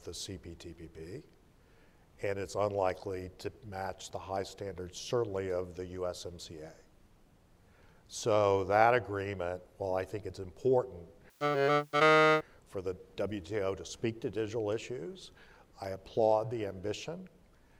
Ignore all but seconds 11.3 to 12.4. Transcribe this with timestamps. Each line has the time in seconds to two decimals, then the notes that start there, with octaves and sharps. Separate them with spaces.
11.42 D3
11.55 C#3
11.69 D3
11.94 D3
12.01 D#3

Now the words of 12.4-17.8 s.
for the WTO to speak to digital issues, I applaud the ambition.